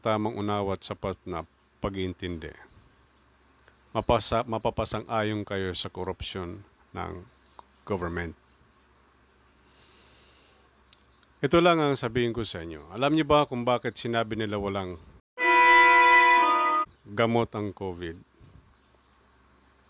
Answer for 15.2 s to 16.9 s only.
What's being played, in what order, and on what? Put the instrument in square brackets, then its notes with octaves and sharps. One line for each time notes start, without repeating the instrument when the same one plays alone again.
[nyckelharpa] E4 F4 [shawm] B4
[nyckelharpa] D#4